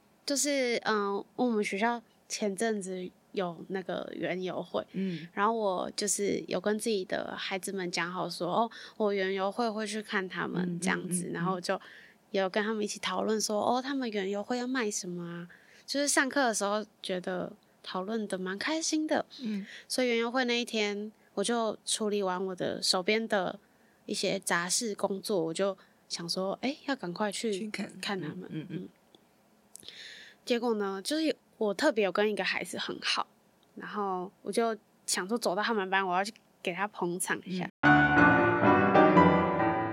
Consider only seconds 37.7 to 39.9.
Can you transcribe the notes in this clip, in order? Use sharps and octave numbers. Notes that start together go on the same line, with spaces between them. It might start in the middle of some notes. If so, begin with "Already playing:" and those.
D2 F#5 F#6
A1 A#2 F3 D4 F#6
G2 B2 G3 F#4
D#3 F#3 D4 D#4 G4
F2 E3 D4 B5
A2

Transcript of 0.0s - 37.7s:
就是嗯，我们学校。前阵子有那个园游会，嗯，然后我就是有跟自己的孩子们讲好说，哦，我园游会会去看他们这样子，然后就有跟他们一起讨论说，哦，他们园游会要卖什么啊？就是上课的时候觉得讨论的蛮开心的，嗯，所以园游会那一天我就处理完我的手边的一些杂事工作，我就想说，哎，要赶快去，看看他们，嗯嗯，嗯，结果呢，就是。我特别有跟一个孩子很好，然后我就想说走到他们班，我要去给他捧场一下。